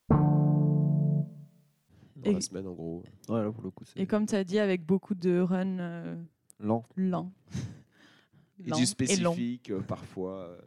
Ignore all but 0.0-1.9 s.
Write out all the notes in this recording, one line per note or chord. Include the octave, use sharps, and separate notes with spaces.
D3 F3 A3